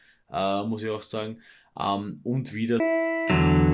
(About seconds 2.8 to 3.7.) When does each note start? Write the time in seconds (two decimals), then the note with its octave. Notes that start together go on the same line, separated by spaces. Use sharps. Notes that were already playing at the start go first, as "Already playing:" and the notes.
Already playing: E4
3.30 E2 D3 F#3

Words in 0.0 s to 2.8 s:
äh, muss ich auch sagen. Ähm, und wieder